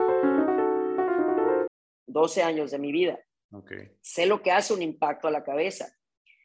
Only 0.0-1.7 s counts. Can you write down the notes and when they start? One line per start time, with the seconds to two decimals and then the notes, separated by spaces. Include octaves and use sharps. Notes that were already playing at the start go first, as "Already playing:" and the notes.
Already playing: F#4 A4
0.08 C5
0.23 C#4
0.38 D#4
0.48 F#4
0.58 A4
0.98 F#4
1.08 F4
1.18 D#4
1.28 F#4
1.37 A4
1.43 A#4
1.48 C5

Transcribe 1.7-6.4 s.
12 años de mi vida. Okay. Sé lo que hace un impacto a la cabeza.